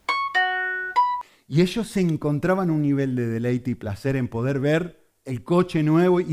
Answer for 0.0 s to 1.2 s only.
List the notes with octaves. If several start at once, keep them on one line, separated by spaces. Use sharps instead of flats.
C#6
F#4
B5